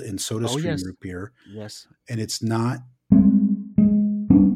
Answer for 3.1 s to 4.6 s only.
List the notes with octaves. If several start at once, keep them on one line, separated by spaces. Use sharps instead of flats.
G3 G#3 C4
G#3
G3 B3 C#4 D4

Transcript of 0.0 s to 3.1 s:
in soda Oh, stream yes. root beer Yes. and it's not